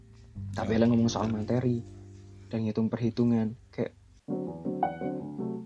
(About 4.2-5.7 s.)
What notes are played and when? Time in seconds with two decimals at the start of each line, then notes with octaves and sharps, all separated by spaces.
4.28 D3 F#3 C4
4.47 E2
4.65 D3 F#3 C4
4.83 E2 F#5
5.01 D3 F#3 C4
5.20 D2
5.38 C3 F#3 A3